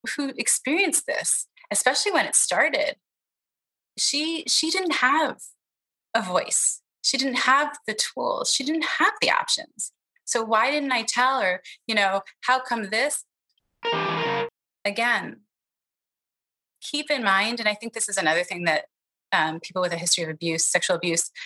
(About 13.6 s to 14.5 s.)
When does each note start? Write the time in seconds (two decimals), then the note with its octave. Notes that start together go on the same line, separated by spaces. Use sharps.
13.85 A#4
13.92 E3 G4
14.08 E3
14.17 A#4
14.25 C#3